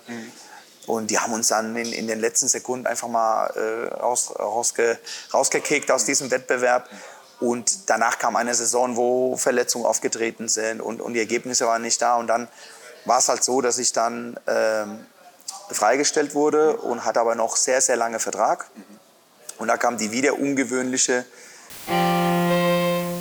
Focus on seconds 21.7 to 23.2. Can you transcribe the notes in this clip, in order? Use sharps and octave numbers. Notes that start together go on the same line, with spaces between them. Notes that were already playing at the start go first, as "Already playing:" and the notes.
F3 G4 D5
C5